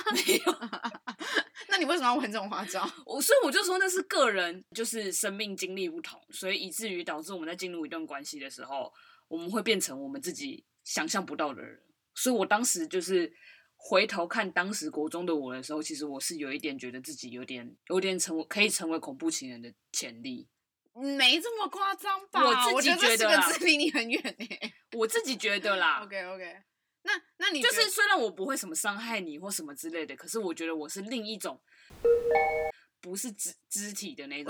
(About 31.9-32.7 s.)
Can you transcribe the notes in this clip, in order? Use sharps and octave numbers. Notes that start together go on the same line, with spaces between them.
A#4
D#5 G5